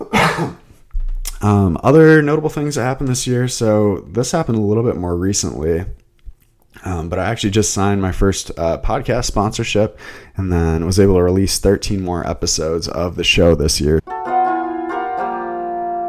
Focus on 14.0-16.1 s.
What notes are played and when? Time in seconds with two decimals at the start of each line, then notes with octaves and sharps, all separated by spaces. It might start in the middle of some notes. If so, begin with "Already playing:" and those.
14.07 F#4 A4
14.25 B3 F4 D#5 F#5
14.45 E4 F4 G#5
14.89 F4 G4 A#4 F#5
15.17 F3 G3 A#3 G4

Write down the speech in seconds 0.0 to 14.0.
um, other notable things that happened this year. So, this happened a little bit more recently. Um, but I actually just signed my first uh, podcast sponsorship and then was able to release 13 more episodes of the show this year.